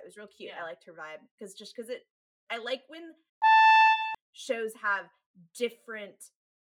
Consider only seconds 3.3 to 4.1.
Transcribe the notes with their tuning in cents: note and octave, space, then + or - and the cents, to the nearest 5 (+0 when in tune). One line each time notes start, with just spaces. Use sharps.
A5 +5